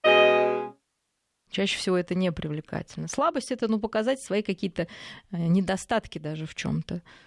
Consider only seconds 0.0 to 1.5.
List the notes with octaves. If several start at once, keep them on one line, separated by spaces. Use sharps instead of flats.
B2 G#3 C#4 D#5